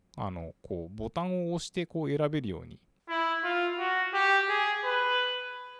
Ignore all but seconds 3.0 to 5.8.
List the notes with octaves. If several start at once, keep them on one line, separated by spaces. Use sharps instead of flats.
E4
F4
F#4
G4
G#4
B4